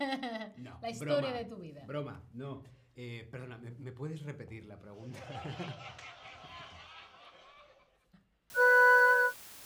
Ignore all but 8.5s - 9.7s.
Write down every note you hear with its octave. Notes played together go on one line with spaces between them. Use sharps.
B4 C#5 B5 F#6